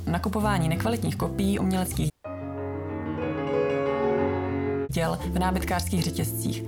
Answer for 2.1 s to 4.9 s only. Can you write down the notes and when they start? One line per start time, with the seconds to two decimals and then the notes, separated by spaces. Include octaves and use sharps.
2.24 F#2 D#5
2.41 C#3
2.57 F#2
2.74 D#3
2.89 D#2
3.06 D#3
3.17 B4
3.21 C#2 C#5
3.37 C#3 G#4
3.47 C#5
3.53 C#3 B4
3.70 C#3 C#5
3.86 D#2 G#4
4.02 D#2 F#4
4.18 F#2
4.34 C#3
4.50 C#3
4.66 C#3